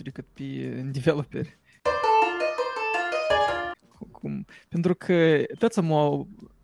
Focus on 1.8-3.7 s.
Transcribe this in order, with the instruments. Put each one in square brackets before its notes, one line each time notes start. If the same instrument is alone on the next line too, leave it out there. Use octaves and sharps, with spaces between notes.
[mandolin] C5 [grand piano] D5
[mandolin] A4
F4
D#5
C5
A4
F4
D#5
[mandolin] G#4 [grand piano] D5
[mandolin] F4 [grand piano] D5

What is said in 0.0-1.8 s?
decât pe developeri.